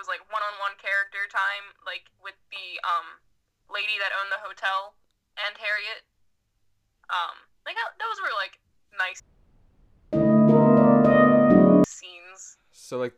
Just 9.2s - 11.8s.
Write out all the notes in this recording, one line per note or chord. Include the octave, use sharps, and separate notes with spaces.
D3 A3 E4 D#5
B3 F4 A#4 D#5 E5
D5
B3 D#5
F#3 G#3 D4 E4 F#4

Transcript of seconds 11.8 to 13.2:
scenes So like